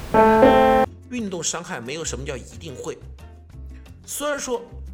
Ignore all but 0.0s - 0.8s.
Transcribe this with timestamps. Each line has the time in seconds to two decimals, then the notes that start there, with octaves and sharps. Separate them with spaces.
0.14 A3
0.42 C4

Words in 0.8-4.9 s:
运动伤害没有什么叫一定会，虽然说。